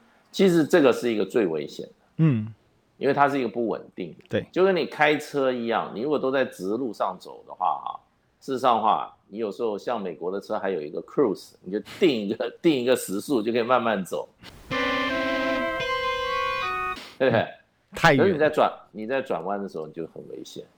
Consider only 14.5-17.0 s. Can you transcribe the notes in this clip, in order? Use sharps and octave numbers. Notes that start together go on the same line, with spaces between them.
C4 C#4 B4 D5 C6
E4 C5
B4 C6
C#6
F#4 D#6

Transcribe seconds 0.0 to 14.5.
其实这个是一个最危险的，嗯，因为它是一个不稳定的，对，就跟你开车一样，你如果都在直路上走的话，哈，事实上的话，你有时候像美国的车还有一个 cruise，你就定一个 定一个时速就可以慢慢走，